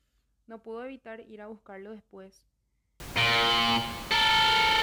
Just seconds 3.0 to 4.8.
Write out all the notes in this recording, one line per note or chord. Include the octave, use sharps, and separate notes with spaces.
A#2
A4 A#4